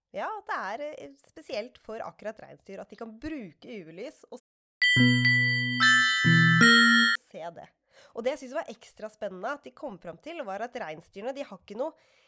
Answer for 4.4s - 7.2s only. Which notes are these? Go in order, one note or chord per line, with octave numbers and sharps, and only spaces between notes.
B6 G7
B2 B3
B6
E6 G6 A6
B2 E3
A#3 F6 A6 A#6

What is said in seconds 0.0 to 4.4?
ja, at det er eh, spesielt for akkurat reinsdyr at de kan bruke UV-lys og